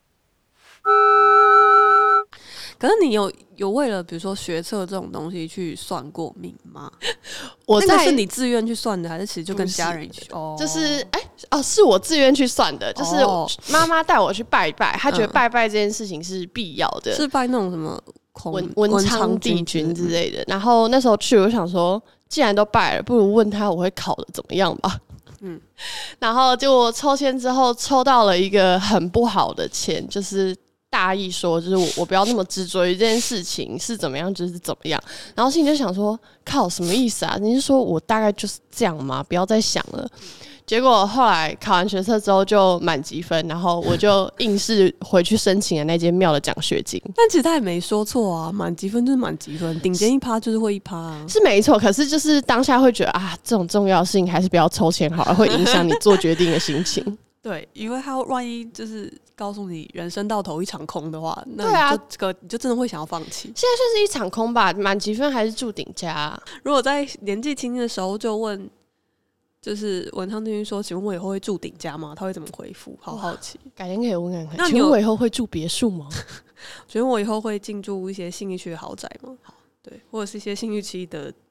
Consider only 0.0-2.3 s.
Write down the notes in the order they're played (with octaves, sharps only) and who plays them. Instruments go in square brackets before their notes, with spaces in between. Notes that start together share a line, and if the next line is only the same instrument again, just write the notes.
[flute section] G#4 G5 E6 F#6